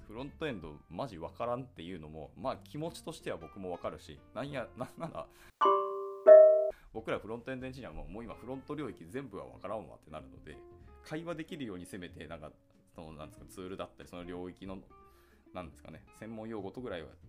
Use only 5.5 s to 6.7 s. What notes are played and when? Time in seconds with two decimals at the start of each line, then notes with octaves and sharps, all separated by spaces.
5.61 G4 D5 B5 C6 D6
6.26 G4 A#4 D#5 E5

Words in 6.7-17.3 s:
僕らフロントエンドエンジニアももう今フロント領域全部はわからんわってなるので、会話できるようにせめて、なんか、そのなんですかツールだったり、その領域の、なんですかね、専門用語とぐらいは